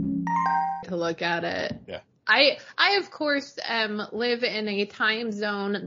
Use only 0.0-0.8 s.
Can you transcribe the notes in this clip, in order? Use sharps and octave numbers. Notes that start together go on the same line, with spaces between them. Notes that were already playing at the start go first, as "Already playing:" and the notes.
Already playing: F3 G#3 C#4
A#5
C6
G5 A#5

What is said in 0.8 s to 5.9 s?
to look at it. Yeah. I, I of course, um, live in a time zone